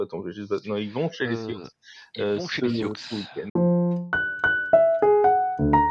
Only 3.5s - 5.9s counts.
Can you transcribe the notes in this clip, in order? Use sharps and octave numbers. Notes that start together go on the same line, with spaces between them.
F3
F#6
F#6
E5
G#4
F#5
D2
A#5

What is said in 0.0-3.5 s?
Attends, je non, ils vont chez les Seahawks. Ils vont chez les Seahawks.